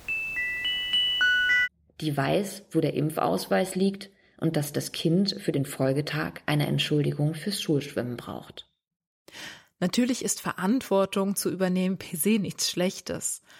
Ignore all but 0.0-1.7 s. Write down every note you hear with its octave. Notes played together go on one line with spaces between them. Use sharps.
E7
B6
F#7
F#7
F#6
B6